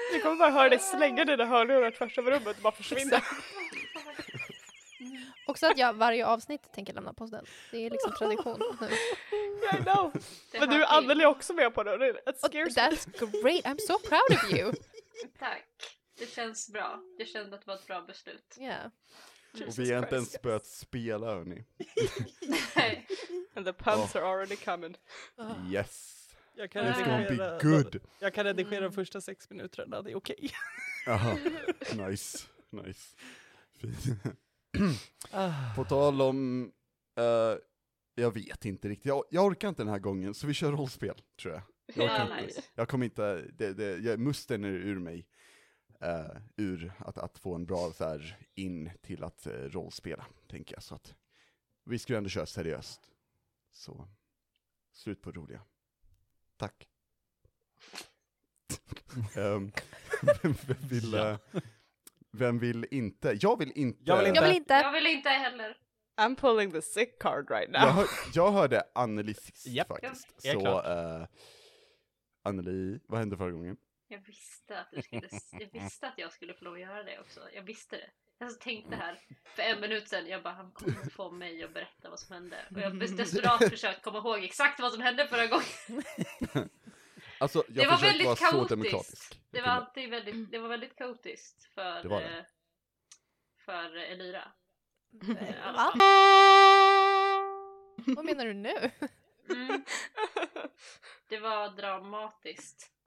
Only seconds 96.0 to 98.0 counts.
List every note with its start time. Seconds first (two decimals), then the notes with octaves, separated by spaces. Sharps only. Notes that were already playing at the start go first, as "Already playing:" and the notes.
Already playing: G4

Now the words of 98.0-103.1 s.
Vad menar du nu? Mm. Det var dramatiskt.